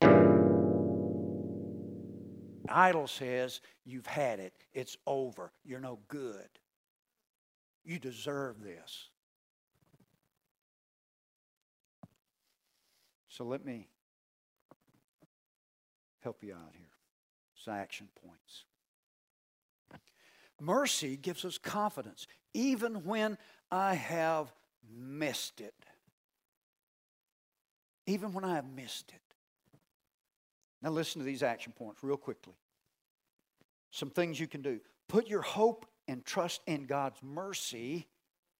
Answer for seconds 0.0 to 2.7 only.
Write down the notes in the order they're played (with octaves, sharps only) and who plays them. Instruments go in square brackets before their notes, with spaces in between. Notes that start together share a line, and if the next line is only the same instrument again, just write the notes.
[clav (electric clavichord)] G2 A#2 C#3 E3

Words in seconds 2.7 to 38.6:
idol says you've had it, it's over, you're no good. You deserve this. So let me help you out here. Some action points. Mercy gives us confidence, even when I have missed it. Even when I have missed it. Now, listen to these action points real quickly. Some things you can do. Put your hope and trust in God's mercy